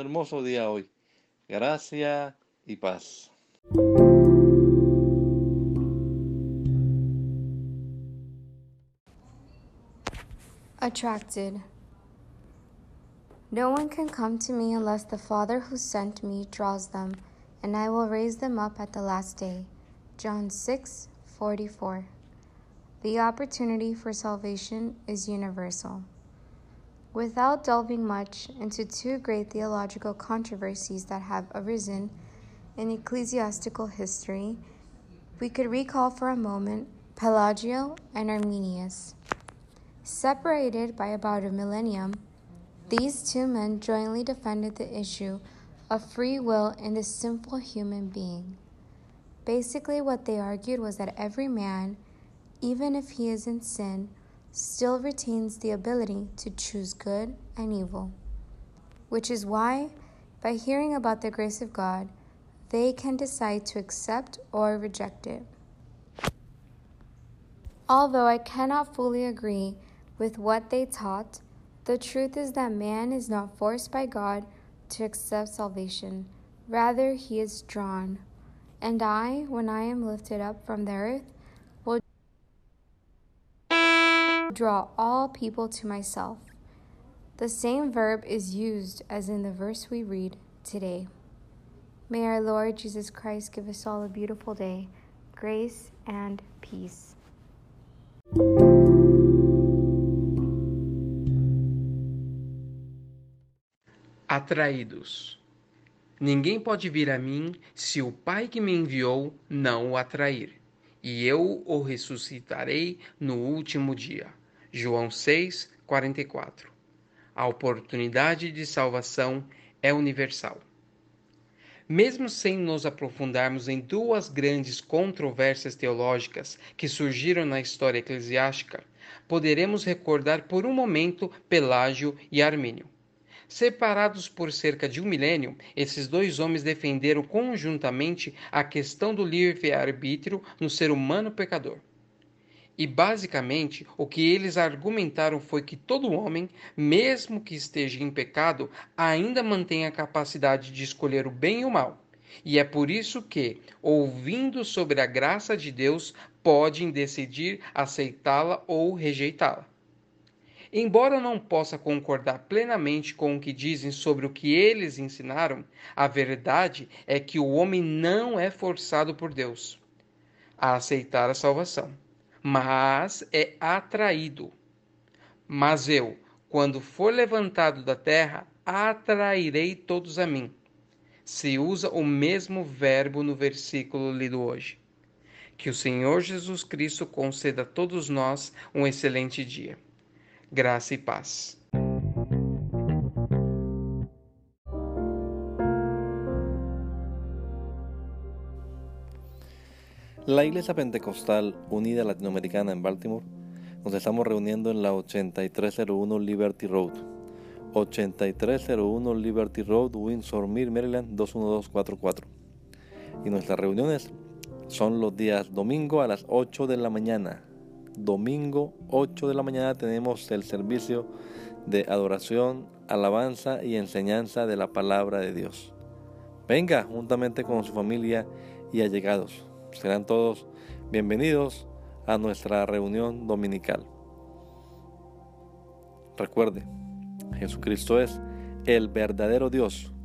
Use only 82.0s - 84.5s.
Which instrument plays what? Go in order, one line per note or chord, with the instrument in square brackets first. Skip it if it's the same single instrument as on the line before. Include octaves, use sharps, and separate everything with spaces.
[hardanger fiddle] E4